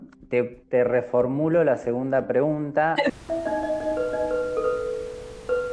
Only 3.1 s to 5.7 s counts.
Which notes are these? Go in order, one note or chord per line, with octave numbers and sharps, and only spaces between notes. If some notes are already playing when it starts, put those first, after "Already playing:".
E4 E5
D#4 D#5
D#4 D#5
D#4 D#5
B4
D#4 D#5
B4
A4
B4
B4